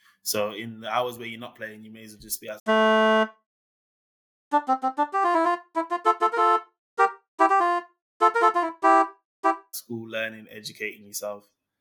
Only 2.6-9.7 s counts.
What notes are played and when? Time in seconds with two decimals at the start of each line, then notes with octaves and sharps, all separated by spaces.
2.67 A3
4.52 D4
4.68 C4
4.83 C4
4.98 D4
5.13 G4
5.24 F4
5.34 E4
5.45 F4
5.76 E4
5.91 F4
6.05 F4 A4
6.21 F4 A4
6.33 A#4
6.37 F4 A4
6.98 G4 A#4
7.39 E4 G4
7.50 G4
7.60 F4
8.21 F4 A4
8.35 A#4
8.42 F4 A4
8.55 F4
8.62 E4
8.83 E4 G4
9.44 E4 G4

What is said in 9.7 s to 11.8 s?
school learning, educating yourself.